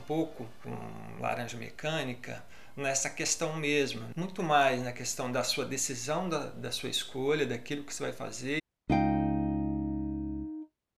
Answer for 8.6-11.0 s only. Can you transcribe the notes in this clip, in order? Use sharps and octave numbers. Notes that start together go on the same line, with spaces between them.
C#2 D#4 F5 G5